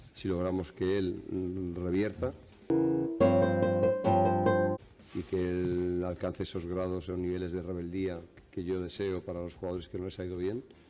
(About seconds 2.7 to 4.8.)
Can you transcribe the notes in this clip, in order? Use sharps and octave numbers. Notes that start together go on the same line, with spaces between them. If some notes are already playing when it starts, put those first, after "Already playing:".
Already playing: E2 C#3 E3 A#4
G2 F3 C4 C#5
C5
C5
C5
G2 F3 C4 C#5
C5
C5